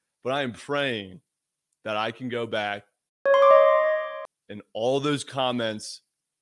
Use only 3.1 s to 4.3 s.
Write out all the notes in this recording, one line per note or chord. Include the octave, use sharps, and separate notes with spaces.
C#5
C6
D6
D#5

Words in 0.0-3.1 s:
but I am praying that I can go back